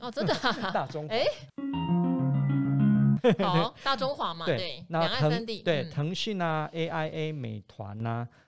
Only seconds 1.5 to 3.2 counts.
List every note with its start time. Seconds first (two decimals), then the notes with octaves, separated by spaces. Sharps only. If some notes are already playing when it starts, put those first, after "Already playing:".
1.58 C#4
1.73 E2 A#5
1.89 F3
2.04 C4
2.19 C#3
2.34 G3
2.49 C#4
2.65 C#3
2.80 G#3
2.95 C#3